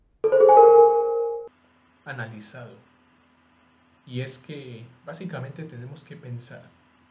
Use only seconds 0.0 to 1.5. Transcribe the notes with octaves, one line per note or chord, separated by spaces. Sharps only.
A4
C5
G#4
G#5
A#4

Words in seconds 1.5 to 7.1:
analizado. Y es que básicamente tenemos que pensar